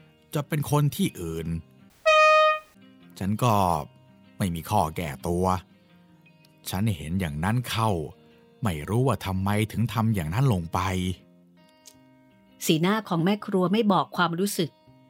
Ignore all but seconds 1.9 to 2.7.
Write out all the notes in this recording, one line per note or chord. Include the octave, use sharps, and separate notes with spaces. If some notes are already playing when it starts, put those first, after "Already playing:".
D#5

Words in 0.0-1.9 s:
จะเป็นคนที่อื่น